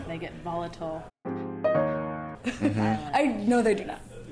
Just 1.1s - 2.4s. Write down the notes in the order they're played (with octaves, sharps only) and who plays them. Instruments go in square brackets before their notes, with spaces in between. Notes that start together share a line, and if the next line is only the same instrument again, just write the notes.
[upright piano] G#2 F3 C4 G4
[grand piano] D#5
[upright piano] D#2 D#3 A#3 D#4 [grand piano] C#5